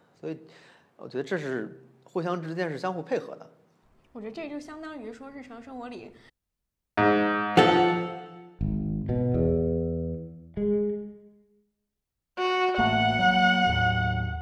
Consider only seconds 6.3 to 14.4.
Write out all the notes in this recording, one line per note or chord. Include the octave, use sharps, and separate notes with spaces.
G#2
F3 A4 F#5
G#1
B2
E2
G#3
F#4
A1 A3 A#3 F#5
F#3 A#3
D#2 A2 F#3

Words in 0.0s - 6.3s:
所以我觉得这是互相之间是相互配合的。我觉得这就相当于说，日常生活里，